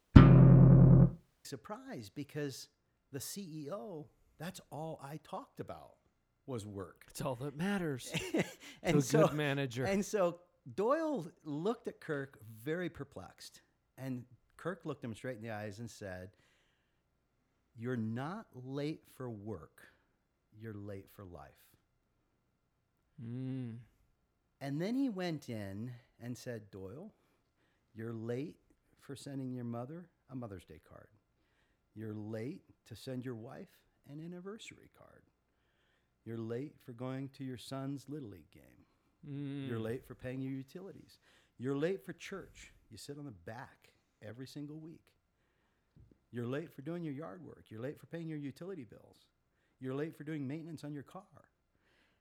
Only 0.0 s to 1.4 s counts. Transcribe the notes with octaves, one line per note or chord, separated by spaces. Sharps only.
F1 C3 E3 F#3